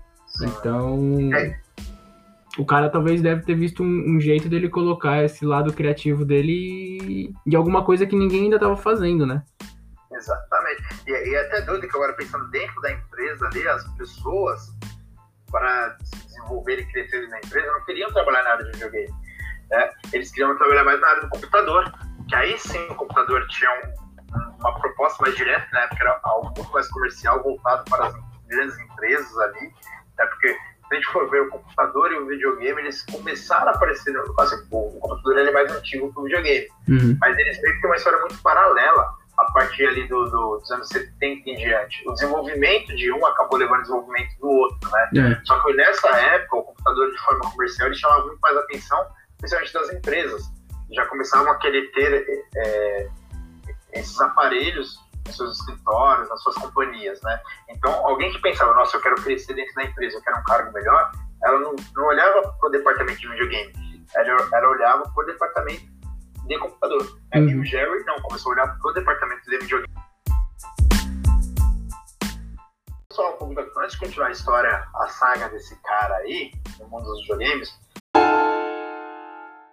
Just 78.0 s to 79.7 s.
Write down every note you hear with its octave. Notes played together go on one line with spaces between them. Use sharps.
D#4 F4 A4 F#5 G#5 A5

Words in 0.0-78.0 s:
Então. É. O cara talvez deve ter visto um, um jeito dele colocar esse lado criativo dele de alguma coisa que ninguém ainda tava fazendo, né? Exatamente. E, e é até doido que agora pensando dentro da empresa ali, as pessoas, para se desenvolver e crescer na empresa, não queriam trabalhar na área de videogame. Né? Eles queriam trabalhar mais na área do computador. Que aí sim o computador tinha um- uma proposta mais direta, na época era algo muito mais comercial, voltado para as grandes empresas ali. Né? Porque se a gente for ver o computador e o videogame, eles começaram a aparecer. no- Assim, o computador ele é mais antigo que o videogame Uhum. mas eles meio que têm uma história muito paralela a partir ali do, do- dos anos 70 em diante. O desenvolvimento de um acabou levando o desenvolvimento do outro, né? É. Só que nessa época, o computador de forma comercial ele chamava muito mais atenção, principalmente das empresas. Já começavam a querer ter é, esses aparelhos nos seus escritórios, nas suas companhias, né? Então, alguém que pensava, nossa, eu quero crescer dentro da empresa, eu quero um cargo melhor, ela não, não olhava para o departamento de videogame, ela, ela olhava para o departamento de computador. né? E Uhum. o Jerry não, começou a olhar para o departamento de videogame. Da- antes de continuar a história, a saga desse cara aí, no mundo dos videogames,